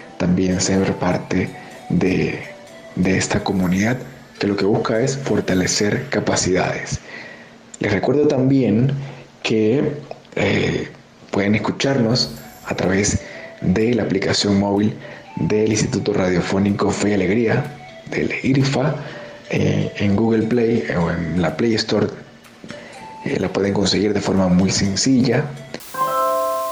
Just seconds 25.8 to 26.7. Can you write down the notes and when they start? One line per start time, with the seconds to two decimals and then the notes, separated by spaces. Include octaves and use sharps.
25.94 C5
26.01 C6
26.07 E5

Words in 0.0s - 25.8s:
también ser parte de, esta comunidad que lo que busca es fortalecer capacidades. Les recuerdo también que eh, pueden escucharnos a través de la aplicación móvil del Instituto Radiofónico Fe y Alegría, del IRIFA, eh, en Google Play o en la Play Store eh, la pueden conseguir de forma muy sencilla